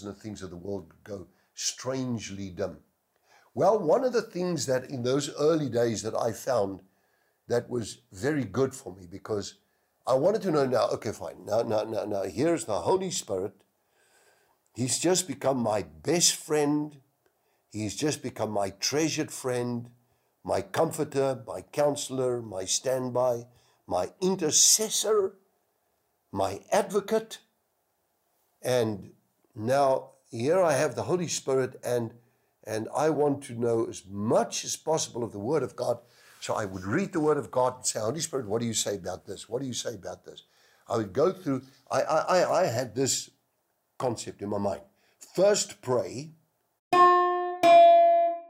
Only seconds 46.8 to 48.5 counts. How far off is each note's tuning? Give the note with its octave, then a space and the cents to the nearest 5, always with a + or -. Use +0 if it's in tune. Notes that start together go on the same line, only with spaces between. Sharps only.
F4 +35
F4 -45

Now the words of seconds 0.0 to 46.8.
and the things of the world go strangely dim. Well, one of the things that in those early days that I found that was very good for me because I wanted to know now, okay, fine. Now, now, now, now, here's the Holy Spirit. He's just become my best friend. He's just become my treasured friend, my comforter, my counselor, my standby, my intercessor, my advocate. And now here I have the Holy Spirit, and and I want to know as much as possible of the Word of God. So I would read the Word of God and say, Holy Spirit, what do you say about this? What do you say about this? I would go through. I I I had this concept in my mind. First pray,